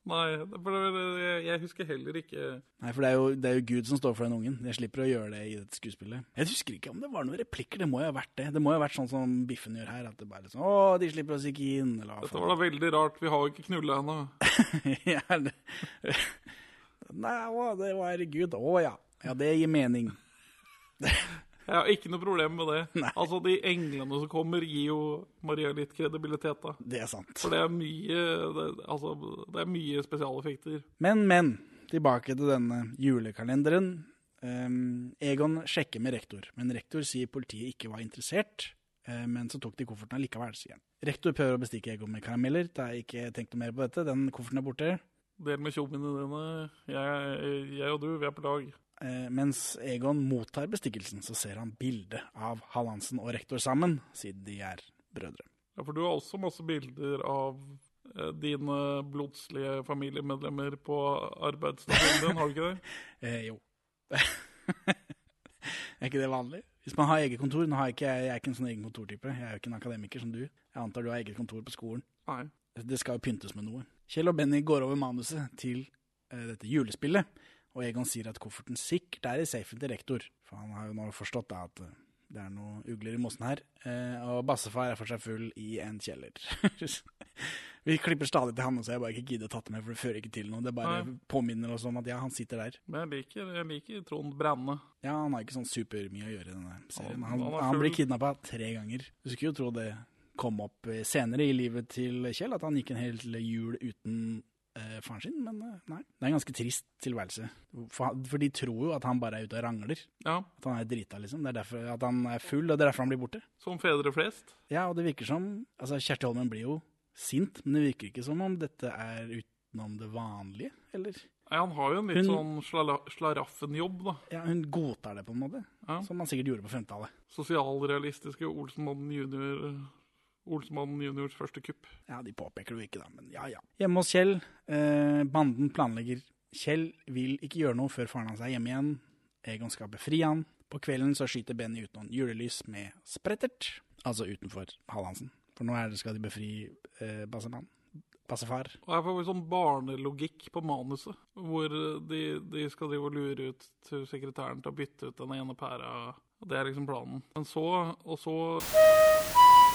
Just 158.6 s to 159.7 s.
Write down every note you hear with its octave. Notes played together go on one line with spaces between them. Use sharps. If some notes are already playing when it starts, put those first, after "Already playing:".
D#5
B5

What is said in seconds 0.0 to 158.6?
Nei, jeg, husker heller ikke Nei, for det er, jo, det er jo Gud som står for den ungen. Jeg slipper å gjøre det i dette skuespillet. Jeg husker ikke om det var noen replikker, det må jo ha vært det. Det må jo ha vært sånn som Biffen gjør her, at det bare er sånn Å, de slipper oss ikke inn, eller Dette var da veldig rart. Vi har jo ikke knulla ennå. ja, det... Nei, å, det var Gud. Å ja. Ja, det gir mening. Jeg har ikke noe problem med det. Altså, De englene som kommer, gir jo Maria litt kredibilitet, da. Det er sant. For det er mye det, Altså, det er mye spesialeffekter. Men, men. Tilbake til denne julekalenderen. Um, Egon sjekker med rektor, men rektor sier politiet ikke var interessert. eh, men så tok de kofferten likevel, sier han. Rektor prøver å bestikke Egon med karameller. Det er ikke tenkt noe mer på dette. Den kofferten er borte. Del med tjommene dine. Jeg, jeg og du, vi er på lag. Eh, mens Egon mottar bestikkelsen, så ser han bildet av Hallandsen og rektor sammen, siden de er brødre. Ja, For du har også masse bilder av eh, dine blodslige familiemedlemmer på arbeidsstasjonen din, har du ikke det? Eh, jo. er ikke det vanlig? Hvis man har eget kontor Nå har jeg, ikke, jeg er ikke en sånn egen kontortype. Jeg er jo ikke en akademiker som du. Jeg antar du har eget kontor på skolen. Nei. Det skal jo pyntes med noe. Kjell og Benny går over manuset til eh, dette julespillet, og Egon sier at kofferten sikkert er i safen til rektor. For han har jo nå forstått da at eh, det er noe ugler i mossen her. Eh, og bassefar er for seg full i en kjeller. Vi klipper stadig til han, så jeg bare ikke gidder å tatt det med, for det fører ikke til noe. Det bare Nei. påminner oss om at ja, han sitter der. Men jeg liker, jeg liker Trond Brenne. Ja, han har ikke sånn supermye å gjøre i denne serien. Han- Han, han blir kidnappa tre ganger. Du skulle jo tro det kom opp eh, senere i livet til Kjell, at han gikk en hel jul uten eh, faren sin, men eh, nei. Det er en ganske trist tilværelse. For, han- for de tror jo at han bare er ute og rangler. Ja. At han er drita, liksom. Det er derfor at han er full, og det er derfor han blir borte. Som fedre flest. Ja, og det virker som Altså, Kjersti Holmen blir jo sint, men det virker ikke som om dette er utenom det vanlige, eller? Nei, Han har jo en litt Hun- sånn slaraffenjobb, da. Ja, hun godtar det på en måte. Ja. Som man sikkert gjorde på 50-tallet. Sosialrealistiske Olsenmannen junior Olsenmann juniors første kupp. Ja, de påpeker det jo ikke, da, men ja ja. Hjemme hos Kjell. Eh, banden planlegger. Kjell vil ikke gjøre noe før faren hans er hjemme igjen. Egon skal befri han. På kvelden så skyter Benny ut noen julelys med sprettert, altså utenfor Hallandsen. For nå er det, skal de befri eh, Bassemann. Bassefar. Og her får vi sånn barnelogikk på manuset, hvor de, de skal drive og lure ut til sekretæren til å bytte ut den ene pæra. Og Det er liksom planen. Men så, og så